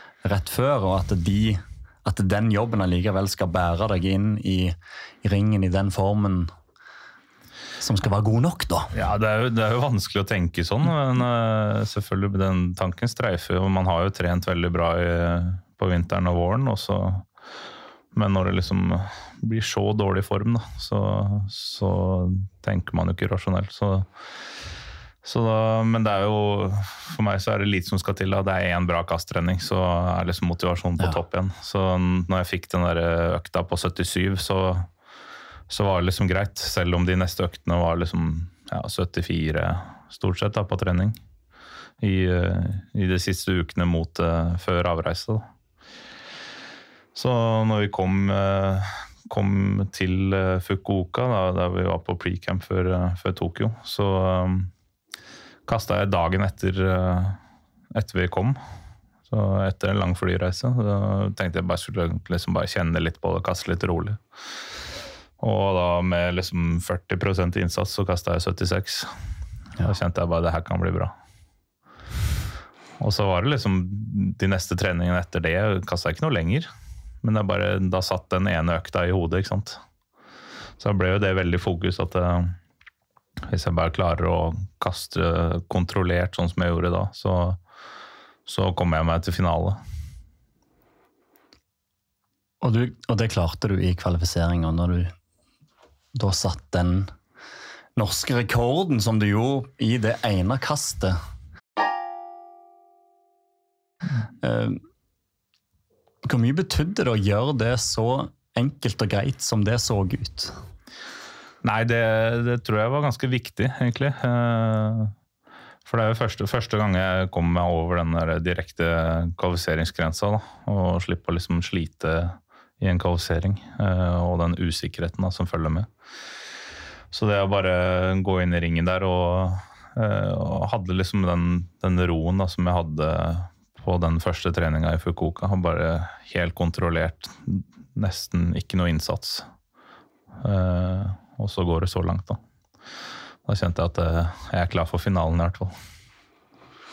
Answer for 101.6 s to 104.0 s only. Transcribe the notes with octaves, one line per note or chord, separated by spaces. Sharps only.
F4 G4 G#5 A#5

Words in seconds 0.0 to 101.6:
rett før, og at, de, at den jobben allikevel skal bære deg inn i, i ringen i den formen som skal være god nok, da. Ja, det er, jo, det er jo vanskelig å tenke sånn, men uh, selvfølgelig den tanken streifer jo. Man har jo trent veldig bra i, på vinteren og våren, og så men når det liksom blir så dårlig form, da, så, så tenker man jo ikke rasjonelt. Så, så da, men det er jo For meg så er det lite som skal til. Da. Det er én bra kasttrening, så er liksom motivasjonen på ja. topp igjen. Så når jeg fikk den der økta på 77, så så var det liksom greit. Selv om de neste øktene var liksom ja, 74 stort sett da, på trening. I, eh, I, de siste ukene mot uh, før avreise. Da. Så når vi kom, uh, kom til uh, Fukuoka, da, der vi var på precamp før, før Tokyo, så um, kasta jeg dagen etter, etter vi kom. Så etter en lang flyreise så tenkte jeg bare skulle liksom bare kjenne litt på det, kaste litt rolig. Og da med liksom 40% innsats så kasta jeg 76. Da kjente jeg bare det her kan bli bra. Og så var det liksom de neste treningene etter det kasta jeg ikke noe lenger. Men det bare, da satt den ene økta i hodet, ikke sant. Så da ble jo det veldig fokus at eh, hvis jeg bare klarer å kaste kontrollert sånn som jeg gjorde da, så, så kommer jeg meg til finale. Og, du, og det klarte du i kvalifiseringa når du da satt den norske rekorden som du gjorde i det ene kastet.